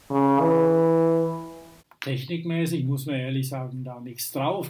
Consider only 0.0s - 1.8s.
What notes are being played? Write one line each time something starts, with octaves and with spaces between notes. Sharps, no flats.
C#3
E3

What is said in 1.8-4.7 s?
technikmäßig, muss man ehrlich sagen, da nichts drauf.